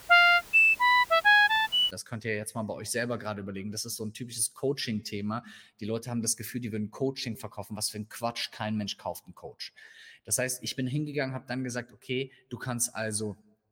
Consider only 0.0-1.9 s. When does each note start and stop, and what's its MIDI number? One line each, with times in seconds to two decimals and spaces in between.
0.09 0.37 77
0.54 0.73 100
0.80 1.03 83
1.10 1.19 76
1.24 1.47 80
1.49 1.65 81
1.72 1.86 102